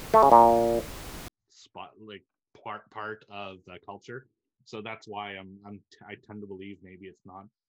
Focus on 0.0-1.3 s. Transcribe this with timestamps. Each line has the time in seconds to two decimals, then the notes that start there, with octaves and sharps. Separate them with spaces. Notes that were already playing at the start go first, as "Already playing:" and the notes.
0.14 A3
0.23 C#3
0.32 A#2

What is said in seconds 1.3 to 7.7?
spot like part part of the culture. So that's why i'm i'm i tend to believe maybe it's not